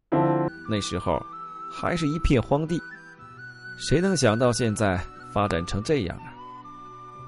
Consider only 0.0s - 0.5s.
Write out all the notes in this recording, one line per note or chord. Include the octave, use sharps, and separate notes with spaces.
D3 F3 C4 E4